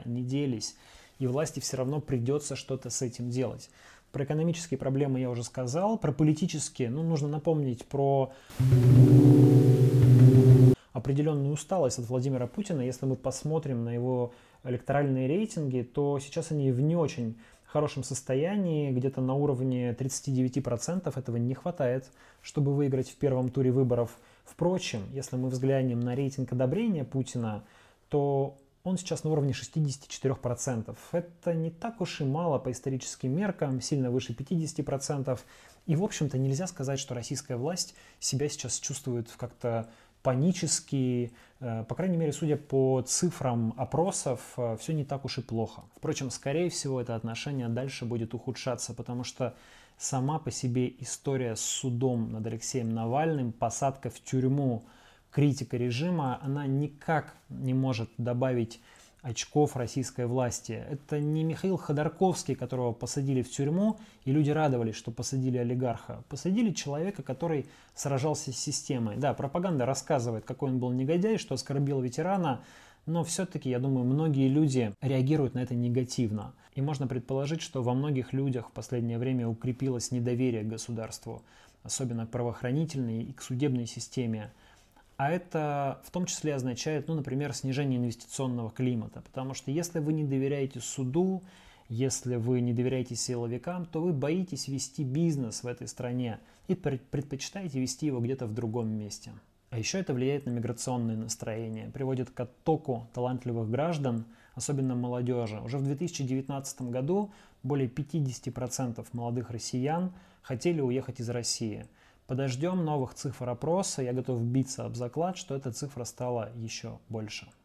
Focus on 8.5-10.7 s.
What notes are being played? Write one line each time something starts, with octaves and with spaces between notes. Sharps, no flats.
C3
B2
B2
D3
C3
C3
B2
C3
B2
C3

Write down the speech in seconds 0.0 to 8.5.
не делись. И власти все равно придется что-то с этим делать. Про экономические проблемы я уже сказал. Про политические, ну, нужно напомнить про